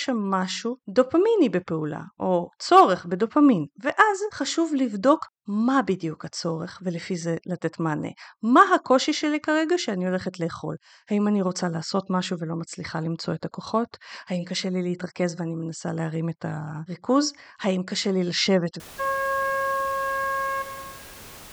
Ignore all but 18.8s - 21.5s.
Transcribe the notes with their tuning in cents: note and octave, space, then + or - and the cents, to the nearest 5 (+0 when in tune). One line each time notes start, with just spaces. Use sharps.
C#5 -35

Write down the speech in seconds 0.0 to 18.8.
שם משהו דופמיני בפעולה, או צורך בדופמין, ואז חשוב לבדוק מה בדיוק הצורך ולפי זה לתת מענה. מה הקושי שלי כרגע שאני הולכת לאכול? האם אני רוצה לעשות משהו ולא מצליחה למצוא את הכוחות? האם קשה לי להתרכז ואני מנסה להרים את הריכוז? האם קשה לי לשבת